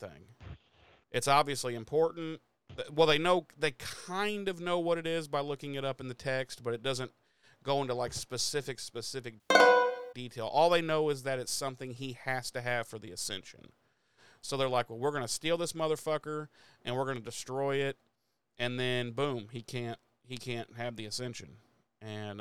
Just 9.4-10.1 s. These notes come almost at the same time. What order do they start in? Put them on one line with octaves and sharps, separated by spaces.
C5 F#5 B4